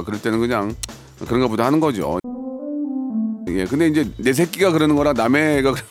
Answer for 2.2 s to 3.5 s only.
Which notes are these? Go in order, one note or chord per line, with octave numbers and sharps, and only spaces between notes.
B3
C4
D4
C4
A3